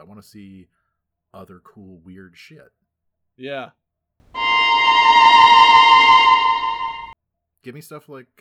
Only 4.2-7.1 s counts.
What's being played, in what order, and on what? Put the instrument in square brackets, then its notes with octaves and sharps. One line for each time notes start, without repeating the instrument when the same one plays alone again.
[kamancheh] A#5 C6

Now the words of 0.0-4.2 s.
I want to see other cool weird shit. yeah